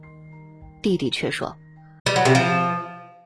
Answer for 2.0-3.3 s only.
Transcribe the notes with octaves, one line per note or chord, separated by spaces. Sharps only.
G3
F#3
C3
F3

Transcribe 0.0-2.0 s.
弟弟却说